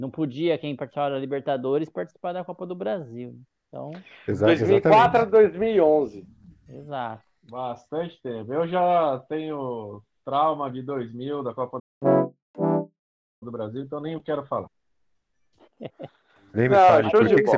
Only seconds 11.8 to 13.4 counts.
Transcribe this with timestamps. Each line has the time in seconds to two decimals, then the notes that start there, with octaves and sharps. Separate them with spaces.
12.00 C#3 F#3 B3 E4
12.57 E3 G3 B3 D4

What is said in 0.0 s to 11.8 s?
não podia quem participava da Libertadores participar da Copa do Brasil. Então, Exato, 2004 a 2011. Exato. Bastante tempo. Eu já tenho trauma de 2000 da Copa